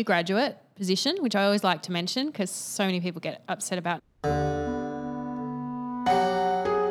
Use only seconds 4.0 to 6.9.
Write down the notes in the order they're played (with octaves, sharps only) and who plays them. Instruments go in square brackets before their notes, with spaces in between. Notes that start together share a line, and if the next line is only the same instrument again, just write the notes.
[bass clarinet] D#2 [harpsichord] D3
[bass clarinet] B3
[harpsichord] F#3 G4 [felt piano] F#5
[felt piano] G#4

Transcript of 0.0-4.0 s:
graduate position, which I always like to mention because so many people get upset about